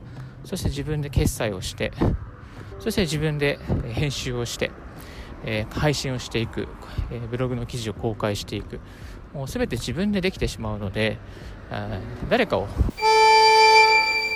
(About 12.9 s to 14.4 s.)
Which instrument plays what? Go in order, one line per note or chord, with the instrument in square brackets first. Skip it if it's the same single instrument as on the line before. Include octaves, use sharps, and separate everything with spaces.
[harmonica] A4 [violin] D7